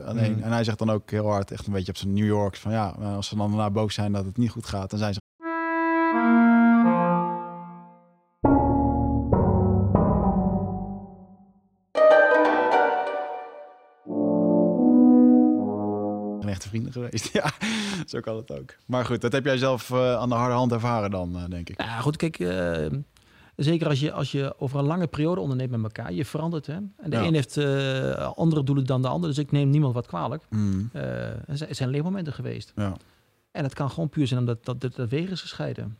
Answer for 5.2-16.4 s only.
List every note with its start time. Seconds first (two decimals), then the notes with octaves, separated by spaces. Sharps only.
5.42 E4
6.13 A#3
6.84 F3
8.44 D1 A#2 C#4
9.32 D2 G2 F#3
9.95 C2 E3 G3 G#3
10.23 G1 F#3 G3
11.95 D5 D#5
12.10 A4 D5 G5
12.31 D#4 B4
12.45 B2 A3 G4
12.71 G4 A#4 D5 F#5
13.07 D5
14.08 A2 F3 D4
14.76 B3 D#4
15.57 G#2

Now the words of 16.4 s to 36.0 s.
geen echte vrienden geweest. ja, zo kan het ook. Maar goed, dat heb jij zelf eh, aan de harde hand ervaren dan, eh, denk ik. Nou goed, kijk, eh, zeker als je, als je over een lange periode onderneemt met elkaar, je verandert. Hè? En de Ja. een heeft eh, andere doelen dan de ander, dus ik neem niemand wat kwalijk. Mm, Eh, er zijn- er leermomenten geweest. ja. En het kan gewoon puur zijn omdat dat, dat, dat wegen is gescheiden.